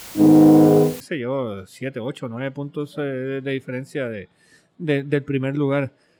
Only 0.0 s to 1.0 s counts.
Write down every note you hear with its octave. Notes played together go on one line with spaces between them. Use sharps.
G#2 D#3 G#3 B3 D#4